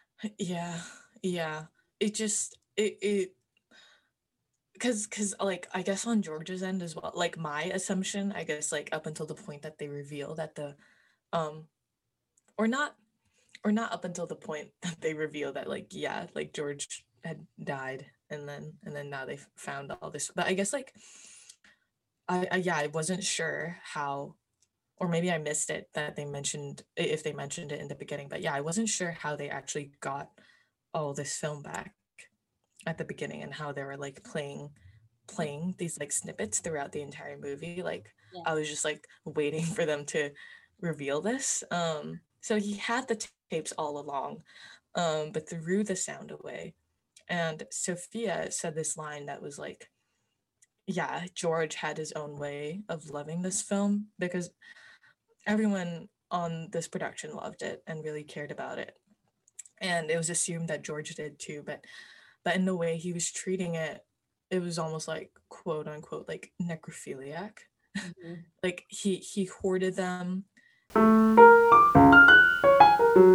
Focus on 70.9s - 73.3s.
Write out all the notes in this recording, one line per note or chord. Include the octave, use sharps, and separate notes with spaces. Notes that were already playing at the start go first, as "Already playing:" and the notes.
A3
A#4
D6
C#2
F6
F#6
C#5
G#5
A#4
F#3